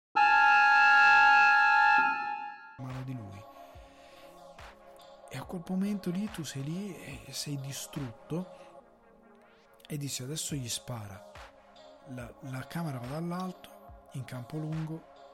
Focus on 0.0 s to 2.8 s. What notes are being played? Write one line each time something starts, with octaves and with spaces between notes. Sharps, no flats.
G#5 A5 E6 F6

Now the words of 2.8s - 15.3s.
mano di lui. E a quel momento lì tu sei lì e sei distrutto e dici adesso gli spara. La, la camera va dall'alto, in campo lungo,